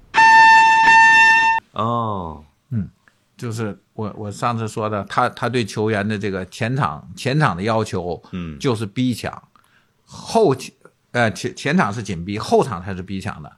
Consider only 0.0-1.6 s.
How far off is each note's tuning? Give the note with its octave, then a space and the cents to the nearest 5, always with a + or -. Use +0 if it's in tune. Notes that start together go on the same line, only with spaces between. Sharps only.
A5 +30
A5 +35